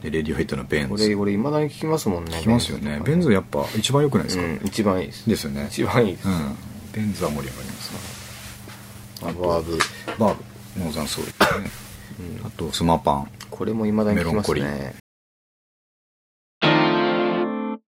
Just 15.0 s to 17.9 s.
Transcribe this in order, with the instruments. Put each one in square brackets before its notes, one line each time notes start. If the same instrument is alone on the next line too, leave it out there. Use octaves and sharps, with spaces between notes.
[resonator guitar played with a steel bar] D#3 D#4 D5 [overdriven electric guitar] F3 [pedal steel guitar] A3 C4 D4